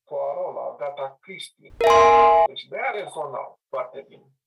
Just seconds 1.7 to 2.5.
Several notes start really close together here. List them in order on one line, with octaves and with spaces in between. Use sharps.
A#4 E5 G#5 C6